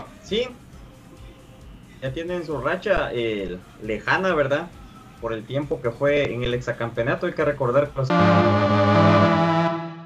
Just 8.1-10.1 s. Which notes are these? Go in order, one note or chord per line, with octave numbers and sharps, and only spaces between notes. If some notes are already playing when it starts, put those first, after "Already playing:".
Already playing: F3 D4
G#2
G#2
G#2
E3
E3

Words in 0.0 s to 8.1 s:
Sí. Ya tienen su racha eh, lejana, ¿verdad? Por el tiempo que fue en el exacampeonato. Hay que recordar que los